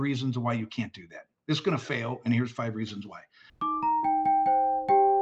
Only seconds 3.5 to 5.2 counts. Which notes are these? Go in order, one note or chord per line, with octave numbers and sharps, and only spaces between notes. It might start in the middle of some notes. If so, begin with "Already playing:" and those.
D#4 D6
A#5
D#4 G5
G5
C5 G5
G4 G5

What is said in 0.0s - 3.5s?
reasons why you can't do that. It's going to fail, and here's five reasons why.